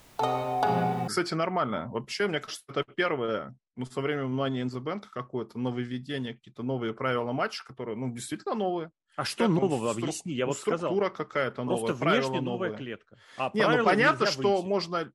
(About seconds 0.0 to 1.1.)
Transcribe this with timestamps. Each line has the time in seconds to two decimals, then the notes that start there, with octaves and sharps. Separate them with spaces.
0.19 C3 A4 D#5 F#5
0.63 G#2 B2 F3 G#3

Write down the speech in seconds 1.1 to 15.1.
кстати, нормально. Вообще, мне кажется, это первое, ну, со временем Money in the Bank какое-то нововведение, какие-то новые правила матча, которые, ну, действительно новые. А что это нового? Стру... Объясни, я вот сказал. Структура какая-то новая, Просто внешне новая новые. клетка. А не, ну понятно, что выйти. можно